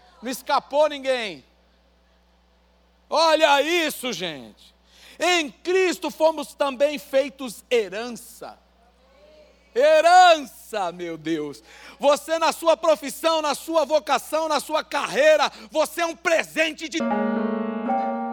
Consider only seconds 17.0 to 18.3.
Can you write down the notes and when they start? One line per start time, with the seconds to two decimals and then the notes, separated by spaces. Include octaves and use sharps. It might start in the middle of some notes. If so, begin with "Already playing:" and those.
Already playing: A#3 A#4 C#5 E5
17.11 G#3
17.36 A3
17.86 A#3 A#4 C#5 E5 G5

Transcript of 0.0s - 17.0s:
Não escapou ninguém. Olha isso, gente. Em Cristo fomos também feitos herança Herança, meu Deus. Você, na sua profissão, na sua vocação, na sua carreira, você é um presente de